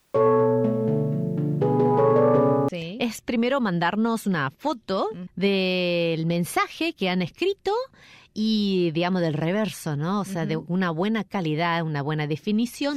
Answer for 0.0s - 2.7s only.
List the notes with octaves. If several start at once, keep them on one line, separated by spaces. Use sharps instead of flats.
B2 A4 C#5
B2
A3
D3
F3
D3
B2 G#4 B4
G#4 B4
B3
A4 C#5
B2
B4 D5
C#3 G#4 B4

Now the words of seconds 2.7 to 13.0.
Sí. Es primero mandarnos una foto Mm. del mensaje que han escrito y, digamos, del reverso, ¿no? O sea, de una buena calidad, una buena definición.